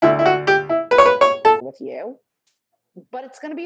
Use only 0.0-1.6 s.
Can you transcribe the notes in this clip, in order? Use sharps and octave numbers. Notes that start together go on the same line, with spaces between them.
D2 D3 E4
E4
F#4
G4
E4
B4
C#5
B4
C#5
A4